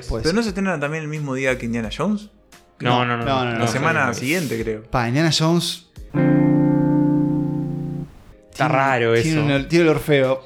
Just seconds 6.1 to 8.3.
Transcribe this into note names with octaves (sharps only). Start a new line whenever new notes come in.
D3 F3 C4 D4